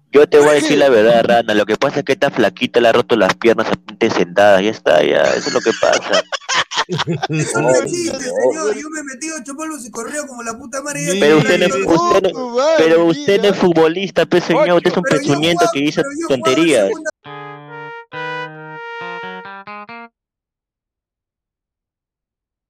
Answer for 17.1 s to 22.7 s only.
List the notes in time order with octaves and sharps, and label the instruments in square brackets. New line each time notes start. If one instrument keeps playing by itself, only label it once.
[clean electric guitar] D3 [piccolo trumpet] G#4
[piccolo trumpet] A#4
[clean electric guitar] D#3 [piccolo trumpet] B4
[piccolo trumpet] A#4
[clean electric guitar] F3
F#3
G3
G#3
A#3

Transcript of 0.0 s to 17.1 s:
Yo te voy a decir la verdad, Rana. Lo que pasa es que esta flaquita le ha roto las piernas a sentada. Ya está, ya. Eso es lo que pasa. Eso no existe, señor. Yo me metí ocho polvos y corrió como la puta madre. Pero usted, no, usted, pero usted no es futbolista, pues señor. Usted es un pezuñento que dice tonterías.